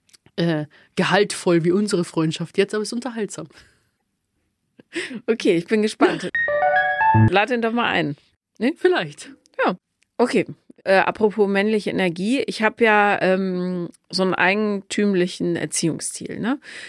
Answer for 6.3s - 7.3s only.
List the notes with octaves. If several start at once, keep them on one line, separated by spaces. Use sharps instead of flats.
A#6
D5
F#5
G#6
A5
A2